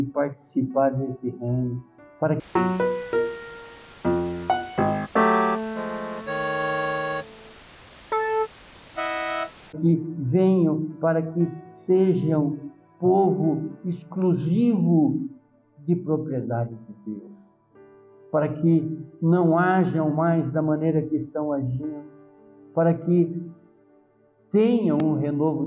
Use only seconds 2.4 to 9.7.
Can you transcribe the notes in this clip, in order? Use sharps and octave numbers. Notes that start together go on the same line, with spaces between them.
F#3
B4
A#4
F2
F#5
G#1
F#3 A3 G4
F3 G#3
D#3 C#5
A4
E4 D#5 E5 F#5